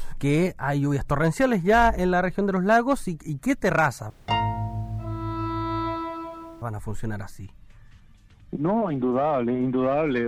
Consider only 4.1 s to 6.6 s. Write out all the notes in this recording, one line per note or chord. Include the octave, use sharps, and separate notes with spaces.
G#1 A2 F5 A#5
E4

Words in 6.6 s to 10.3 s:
van a funcionar así. No, indudable, indudable.